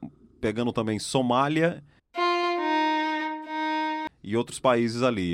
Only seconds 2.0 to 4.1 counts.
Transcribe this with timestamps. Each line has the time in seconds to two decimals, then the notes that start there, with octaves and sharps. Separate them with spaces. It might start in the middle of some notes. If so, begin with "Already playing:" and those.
2.16 F4
2.60 D#4
3.47 D#4